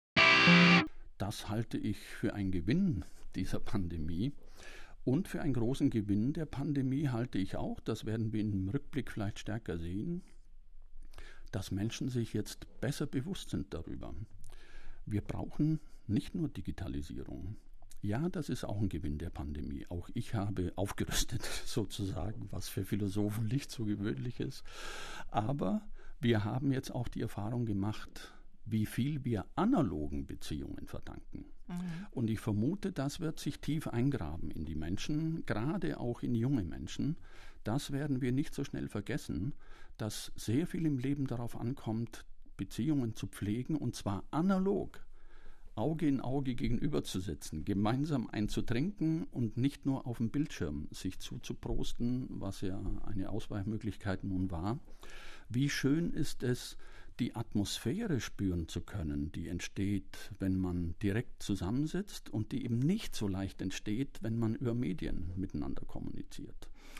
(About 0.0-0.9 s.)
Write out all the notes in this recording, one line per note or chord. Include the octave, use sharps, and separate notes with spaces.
E4 G4
F3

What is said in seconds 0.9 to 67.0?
Das halte ich für einen Gewinn dieser Pandemie. Und für einen großen Gewinn der Pandemie halte ich auch, das werden wir im Rückblick vielleicht stärker sehen, dass Menschen sich jetzt besser bewusst sind darüber. Wir brauchen nicht nur Digitalisierung. Ja, das ist auch ein Gewinn der Pandemie. Auch ich habe aufgerüstet, sozusagen, was für Philosophen nicht so gewöhnlich ist. Aber wir haben jetzt auch die Erfahrung gemacht, wie viel wir analogen Beziehungen verdanken. Mhm. Und ich vermute, das wird sich tief eingraben in die Menschen, gerade auch in junge Menschen. Das werden wir nicht so schnell vergessen, dass sehr viel im Leben darauf ankommt, Beziehungen zu pflegen und zwar analog. Auge in Auge gegenüberzusetzen, gemeinsam einzutrinken und nicht nur auf dem Bildschirm sich zuzuprosten, was ja eine Ausweichmöglichkeit nun war. Wie schön ist es, die Atmosphäre spüren zu können, die entsteht, wenn man direkt zusammensitzt und die eben nicht so leicht entsteht, wenn man über Medien miteinander kommuniziert.